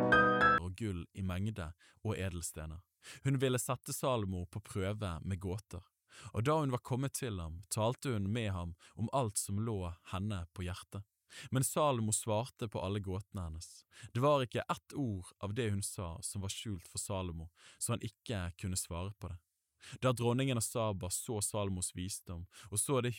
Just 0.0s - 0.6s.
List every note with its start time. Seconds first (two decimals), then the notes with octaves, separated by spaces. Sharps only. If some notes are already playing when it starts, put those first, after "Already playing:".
Already playing: B2 G3 B3 D#4
0.12 D#6 G6
0.41 E6 G#6